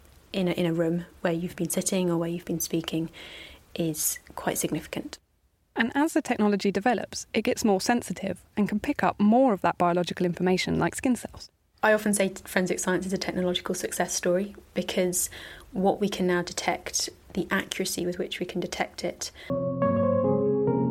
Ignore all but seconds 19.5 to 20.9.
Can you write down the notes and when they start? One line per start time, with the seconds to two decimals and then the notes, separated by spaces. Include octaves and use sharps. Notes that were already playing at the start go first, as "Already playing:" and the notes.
Already playing: C3 F3 C4 C#5
19.82 G#2 F#3 A#3 C#5
19.96 C#5
20.03 C5
20.24 C#3 G#3 C4 G#4
20.67 C3 F3 A#3 C#4 A#4